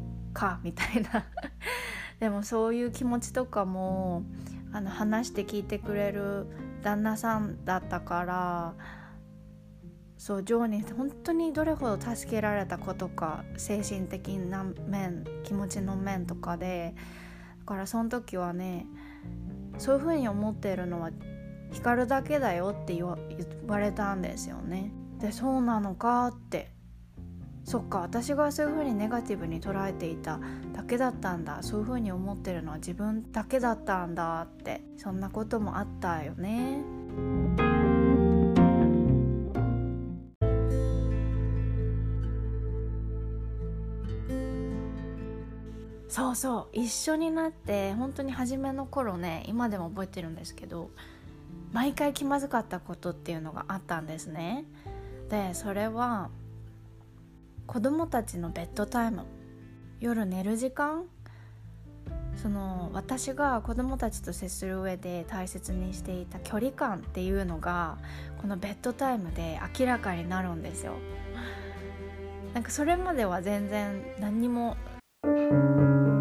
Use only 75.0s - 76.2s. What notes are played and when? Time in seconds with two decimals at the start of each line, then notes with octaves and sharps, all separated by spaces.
75.24 D4
75.51 C#3
75.78 C#3
76.05 G#3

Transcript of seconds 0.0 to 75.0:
かみたいなでもそういう気持ちとかもあの話して聞いてくれる旦那さんだったからそうジョーに本当にどれほど助けられたことか精神的な面気持ちの面とかでだからその時はねそういうふうに思っているのは光るだけだよって言われたんですよね。でそうなのかってそっか私がそういうふうにネガティブに捉えていただけだったんだ。そういうふうに思ってるのは自分だけだったんだって。そんなこともあったよね。そうそう。一緒になって本当に初めの頃ね今でも覚えてるんですけど毎回気まずかったことっていうのがあったんですね。でそれは子供たちのベッドタイム。夜寝る時間？その私が子供たちと接する上で大切にしていた距離感っていうのがこのベッドタイムで明らかになるんですよ。なんかそれまでは全然何にも